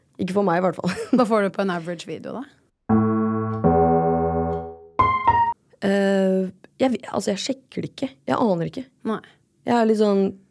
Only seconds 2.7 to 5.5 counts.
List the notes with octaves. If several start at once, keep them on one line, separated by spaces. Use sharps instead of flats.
A2
E2
C6
A#5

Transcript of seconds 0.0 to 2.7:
Ikke for meg, i hvert fall. Hva får du på en average video, da?